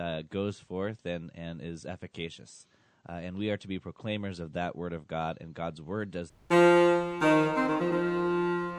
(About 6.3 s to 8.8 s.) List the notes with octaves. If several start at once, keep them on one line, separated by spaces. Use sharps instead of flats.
F3
D#3
C4
D#3
F3
F3